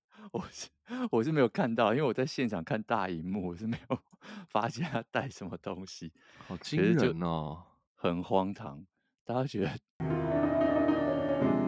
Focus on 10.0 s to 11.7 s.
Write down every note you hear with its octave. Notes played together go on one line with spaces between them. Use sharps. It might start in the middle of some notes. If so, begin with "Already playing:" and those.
Already playing: E2 C3 D#3 F#4
F4
E4
D4
D#4
E4
D#4
D4
D#4
D#4
D4
C#4
D4
C#4
C3 F3 G#3 D4